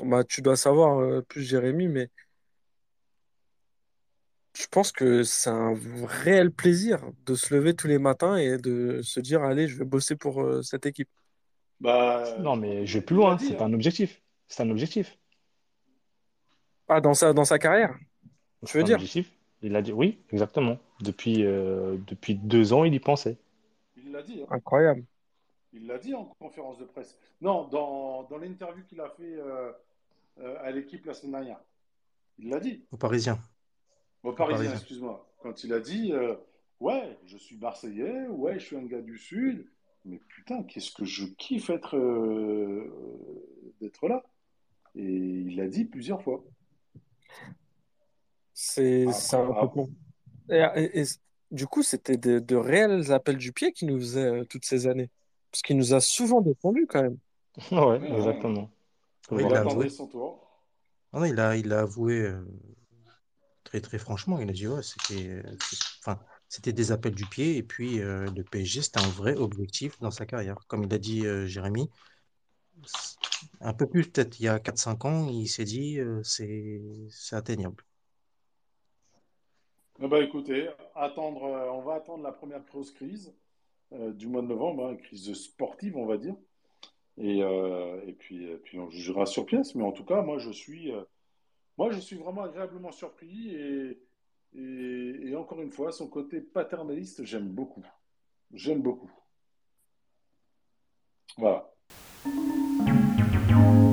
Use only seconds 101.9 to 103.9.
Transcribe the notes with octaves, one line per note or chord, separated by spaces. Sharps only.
C#4
D#4
C#4
G#3
C#3 A#3
G#2
F#2
G#2 A#3
C#4
A#3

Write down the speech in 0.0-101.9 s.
bah, tu dois savoir euh, plus Jérémy, mais je pense que c'est un réel plaisir de se lever tous les matins et de se dire, allez, je vais bosser pour euh, cette équipe. Bah Non, mais je vais plus loin. C'est hein. un objectif. C'est un objectif. Ah, dans sa, dans sa carrière, tu C'est veux un dire? objectif. Il a dit oui, exactement. Depuis, euh, depuis deux ans, il y pensait. Il l'a dit hein. Incroyable. Il l'a dit en conférence de presse. Non, dans dans l'interview qu'il a fait euh, euh, à l'équipe la semaine dernière. Il l'a dit. Aux Parisiens. Au Aux Parisien, Parisiens. excuse-moi. Quand il a dit euh, Ouais, je suis Marseillais, ouais, je suis un gars du Sud, mais putain, qu'est-ce que je kiffe être euh, d'être là. Et il l'a dit plusieurs fois. C'est, peu après- con. Et, et- et du coup, c'était de, de réels appels du pied qu'il nous faisait euh, toutes ces années. Parce qu'il nous a souvent défendu quand même. Ouais, exactement. Il a ça. attendait avoué. son tour. Ah non, il a, il a avoué euh, très très franchement. Il a dit ouais, c'était, euh, enfin, c'était des appels du pied et puis euh, le PSG c'était un vrai objectif dans sa carrière. Comme il a dit euh, Jérémy, un peu plus peut-être il y a 4-5 ans, il s'est dit euh, c'est c'est atteignable. Eh ben, écoutez, attendre, euh, on va attendre la première grosse crise du mois de novembre, hein, crise sportive, on va dire. Et, euh, et puis, et puis on jugera sur pièce. Mais en tout cas, moi, je suis, euh, moi, je suis vraiment agréablement surpris. Et, et, et encore une fois, son côté paternaliste, j'aime beaucoup. J'aime beaucoup. Voilà.